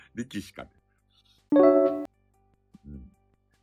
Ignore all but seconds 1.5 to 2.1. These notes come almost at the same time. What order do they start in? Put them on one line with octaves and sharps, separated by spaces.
D4 C#5 F#4 E5